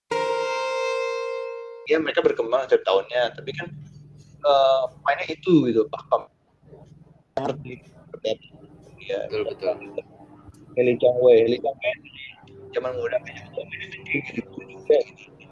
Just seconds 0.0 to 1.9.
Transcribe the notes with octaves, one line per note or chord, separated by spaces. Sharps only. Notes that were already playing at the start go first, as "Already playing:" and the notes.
A#4 C5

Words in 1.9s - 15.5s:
Ya mereka berkembang setiap tahunnya. Tapi kan eh, mainnya itu gitu paham ngerti. Seperti apa ya Betul. Betul. Heli Chong Wei Heli Chong Wei. Zaman muda gede gitu juga gitu.